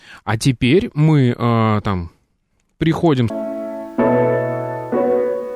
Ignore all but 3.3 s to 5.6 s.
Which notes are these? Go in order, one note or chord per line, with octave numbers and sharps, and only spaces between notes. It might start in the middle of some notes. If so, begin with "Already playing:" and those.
Already playing: A3 C#4 E4
B2 B3 E4 A4 C#5
B3 F#4 C#5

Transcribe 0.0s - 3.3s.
А теперь мы э, там приходим